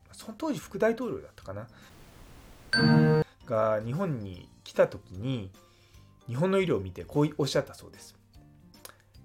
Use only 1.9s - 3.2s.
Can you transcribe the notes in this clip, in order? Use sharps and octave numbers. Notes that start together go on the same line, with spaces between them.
D#3 A#3 G6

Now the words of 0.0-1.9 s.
その当時副大統領だったかな？